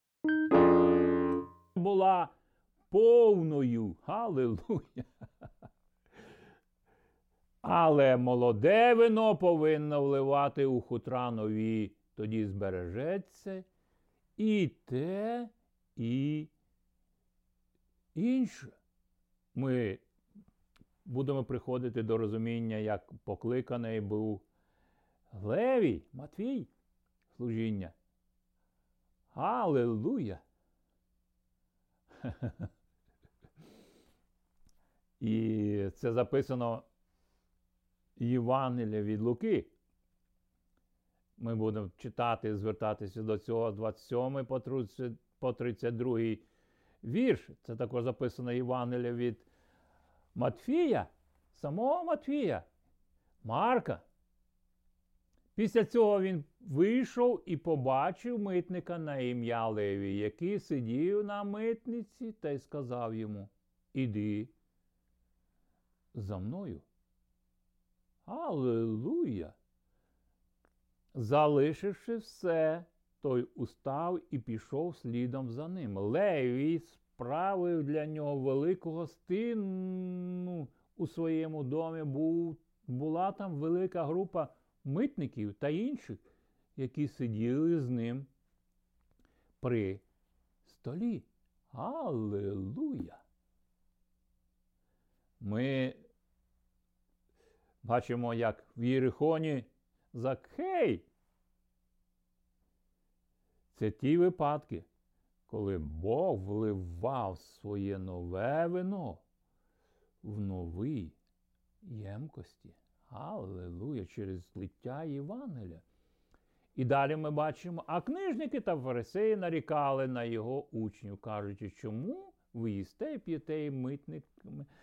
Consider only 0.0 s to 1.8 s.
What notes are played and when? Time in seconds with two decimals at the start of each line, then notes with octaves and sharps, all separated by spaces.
0.24 D#4 G6
0.51 F2 C#4 D4 F4 G#4 A4